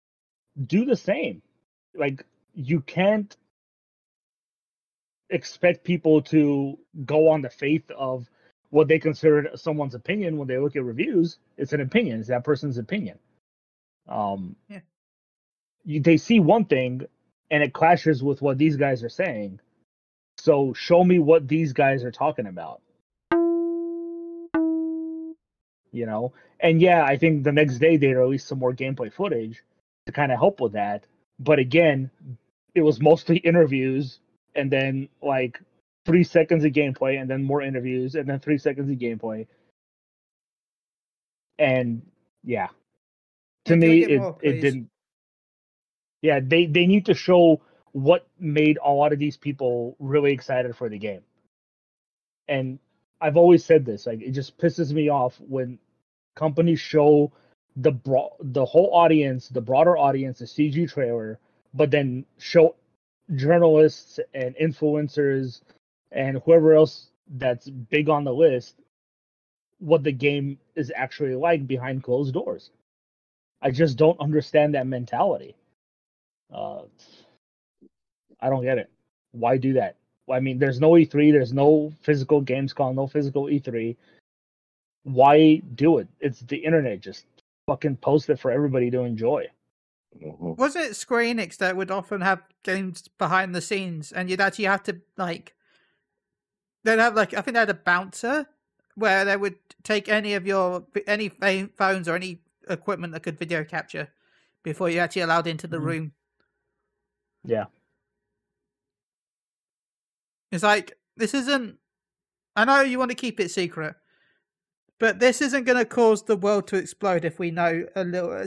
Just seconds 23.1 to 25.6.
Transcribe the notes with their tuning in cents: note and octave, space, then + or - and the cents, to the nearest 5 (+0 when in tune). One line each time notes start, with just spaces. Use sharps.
E4 +45
E4 -40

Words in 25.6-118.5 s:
you know? And yeah, I think the next day they released some more gameplay footage to kind of help with that. But again, it was mostly interviews and then like three seconds of gameplay and then more interviews and then three seconds of gameplay. And yeah, to Can me, it, more, it didn't. Yeah, they, they need to show what made a lot of these people really excited for the game. And I've always said this, like it just pisses me off when companies show the bro- the whole audience, the broader audience, the CG trailer, but then show journalists and influencers and whoever else that's big on the list what the game is actually like behind closed doors. I just don't understand that mentality. Uh, I don't get it. Why do that? I mean, there's no E3, there's no physical games Gamescom, no physical E3. Why do it? It's the internet. Just fucking post it for everybody to enjoy. Mhm. Wasn't it Square Enix that would often have games behind the scenes, and you'd actually have to like, they'd have like I think they had a bouncer where they would take any of your any phones or any equipment that could video capture before you actually allowed into the Mhm. room. Yeah. It's like this isn't. I know you want to keep it secret, but this isn't going to cause the world to explode if we know a little,